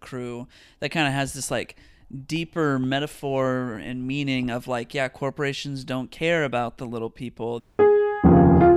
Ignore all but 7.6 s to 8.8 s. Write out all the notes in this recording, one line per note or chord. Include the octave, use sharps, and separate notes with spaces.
G#4
F1 D#2 C#3 F3
F4